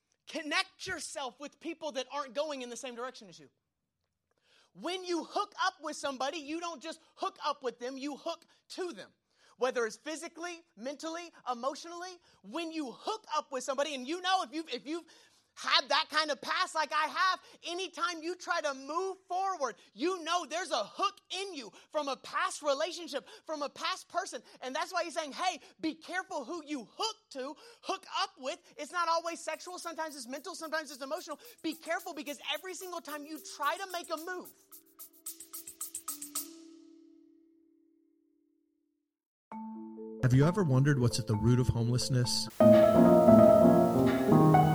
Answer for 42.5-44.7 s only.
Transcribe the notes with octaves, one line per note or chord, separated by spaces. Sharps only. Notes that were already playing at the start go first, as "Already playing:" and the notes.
A2 D#5
E5
F3 A#3 C#4
D#5
A2 E5
D#5
E5
F3 A#3 C#4
C3
D#3 G#3
F#5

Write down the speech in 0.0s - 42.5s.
connect yourself with people that aren't going in the same direction as you. When you hook up with somebody, you don't just hook up with them, you hook to them. Whether it's physically, mentally, emotionally, when you hook up with somebody, and you know if you've, if you've had that kind of past like I have, anytime you try to move forward, you know there's a hook in you from a past relationship, from a past person. And that's why he's saying, hey, be careful who you hook to, hook up with. It's not always sexual, sometimes it's mental, sometimes it's emotional. Be careful because every single time you try to make a move, Have you ever wondered what's at the root of homelessness?